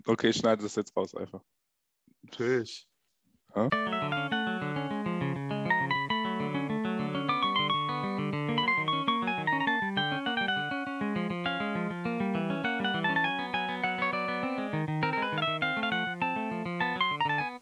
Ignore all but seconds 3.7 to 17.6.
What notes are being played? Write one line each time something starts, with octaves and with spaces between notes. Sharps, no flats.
A3 D5
F#3
E5
D3
C#4 F5
A3 F#5
F#3
D3
C#4
G#3
F3
C#3
C#3
G#3
F3 A#5
C#3
C#3 B5
A3 B5
F#3
D3
C#4
A3
F#3
D3
C#4
B3 D6
G3 C#6
D3 C6
D3 C#6
B3
G3
D3
D3
A#3
B5
F#3 C6
D#3
C#4 C#6
A#3 C#6
F#3
G#5
D#3
A#5
C#4
A#5
A#3 A5
G3
D3 G5
C#4
A#3 F#5
G3 G5
F#5
D3
C#4
C#4
G#3
F3
F3
C#4 F5
G#3
F3
F3
A#3
G3
E3
C#4
A#3 F#5
G3 F#5
E3
A5
C#4
A5
F#3 G#5
B3
F#3 G#5
B3
F#3 F#5
B3 C#5
F#3 D5
B3
C4
G#3
D#3
D#3
C4 A#4
A#4
G#3
B4
D#3
F5
E5
D#3
C4 F5
A3
F5
F3 F#5
F3
C4 A5
A3
F3
F3
B3 A5
F#3 C6
D3
A#5
D3 A5
B3 G#5